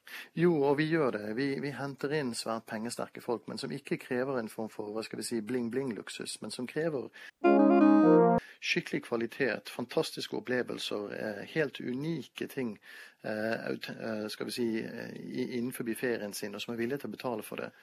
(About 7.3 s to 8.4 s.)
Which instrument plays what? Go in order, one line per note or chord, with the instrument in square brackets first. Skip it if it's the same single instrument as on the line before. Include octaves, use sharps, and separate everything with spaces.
[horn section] G#3 C#4 [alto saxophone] F4
[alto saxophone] D#4
F4
D#4
[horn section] F3 A#3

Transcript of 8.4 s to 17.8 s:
skikkelig kvalitet, fantastiske opplevelser, eh, helt unike ting skal vi si, innenfor ferien sin, og som er villige til å betale for det.